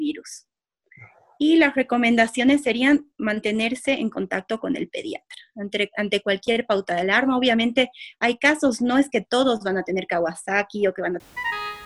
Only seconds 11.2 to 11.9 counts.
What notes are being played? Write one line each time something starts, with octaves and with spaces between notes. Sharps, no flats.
B5
A#5
G#4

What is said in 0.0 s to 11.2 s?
virus. Y las recomendaciones serían mantenerse en contacto con el pediatra ante, ante, cualquier pauta de alarma. Obviamente hay casos, no es que todos van a tener Kawasaki o que van a